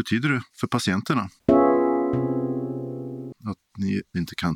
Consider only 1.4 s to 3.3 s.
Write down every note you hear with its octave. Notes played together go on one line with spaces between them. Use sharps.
B3 C#4 F4 G#4 C#5 E5
C3 C4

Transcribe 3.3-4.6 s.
att ni inte kan